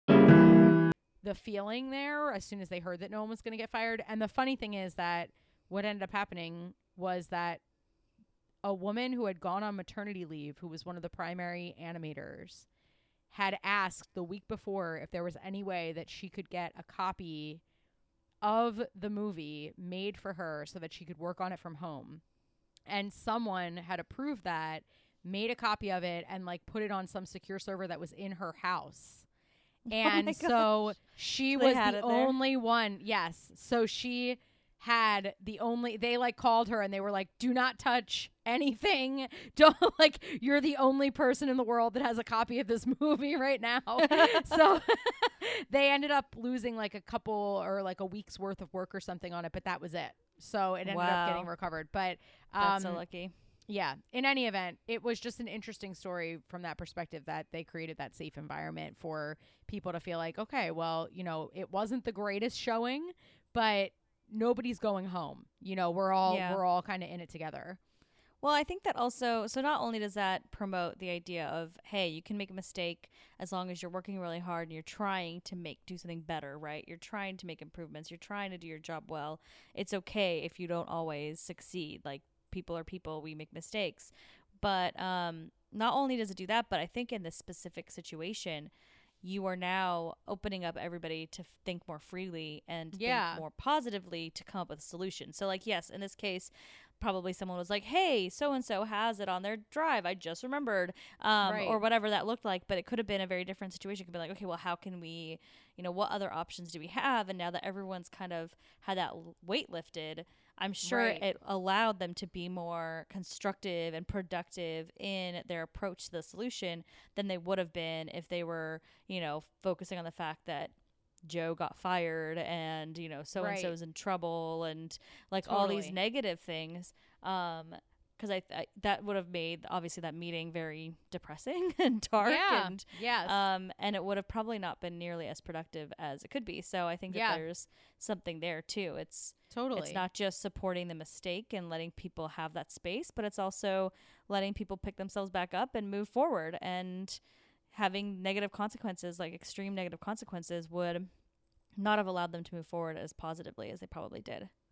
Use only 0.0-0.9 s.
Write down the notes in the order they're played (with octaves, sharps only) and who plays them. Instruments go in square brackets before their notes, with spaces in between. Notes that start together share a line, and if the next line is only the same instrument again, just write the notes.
[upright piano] C#3 [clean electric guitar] G3 A#3 E4
[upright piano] E3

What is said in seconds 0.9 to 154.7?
the feeling there as soon as they heard that no one was going to get fired. And the funny thing is that what ended up happening was that a woman who had gone on maternity leave who was one of the primary animators had asked the week before if there was any way that she could get a copy of the movie made for her so that she could work on it from home. And someone had approved that, made a copy of it, and like put it on some secure server that was in her house. And my so she they was the only one. Yes. So she had the only they like called her and they were like do not touch anything. Don't like you're the only person in the world that has a copy of this movie right now. So they ended up losing like a couple or like a week's worth of work or something on it but that was it. So it ended up getting recovered but That's um so lucky. yeah. In any event it was just an interesting story from that perspective that they created that safe environment for people to feel like okay well you know it wasn't the greatest showing but nobody's going home you know we're all Yeah. we're all kind of in it together Well, I think that also, so not only does that promote the idea of, hey, you can make a mistake as long as you're working really hard and you're trying to make, do something better, right? You're trying to make improvements, you're trying to do your job well. It's okay if you don't always succeed. Like, people are people, we make mistakes. But um, not only does it do that, but I think in this specific situation, you are now opening up everybody to think more freely and Yeah. think more positively to come up with a solution. So, like, yes, in this case, probably someone was like, "Hey, so and so has it on their drive. I just remembered," um, Right. or whatever that looked like. But it could have been a very different situation. It could be like, "Okay, well, how can we, you know, what other options do we have?" And now that everyone's kind of had that weight lifted, I'm sure Right. it allowed them to be more constructive and productive in their approach to the solution than they would have been if they were, you know, focusing on the fact that Joe got fired and you know so and so is in trouble and like all these negative things um because I, I that would have made obviously that meeting very depressing and dark yeah. and yes. um and it would have probably not been nearly as productive as it could be. So i think that Yeah. there's something there too. It's totally. it's not just supporting the mistake and letting people have that space but it's also letting people pick themselves back up and move forward. And having negative consequences, like extreme negative consequences, would not have allowed them to move forward as positively as they probably did.